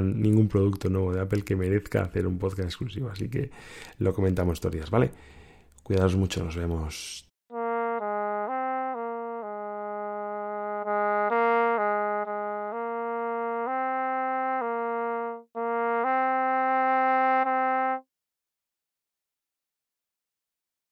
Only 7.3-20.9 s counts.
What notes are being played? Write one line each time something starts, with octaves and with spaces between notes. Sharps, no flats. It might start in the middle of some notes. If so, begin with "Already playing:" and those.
A#3
G#3
C4
A#3
G#3
G#3
A#3
G#3
G#3
A#3
C4
A#3
A#3
C4
C4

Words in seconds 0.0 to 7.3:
ningún producto nuevo de Apple que merezca hacer un podcast exclusivo, así que lo comentamos estos días, ¿vale? Cuidaos mucho, nos vemos.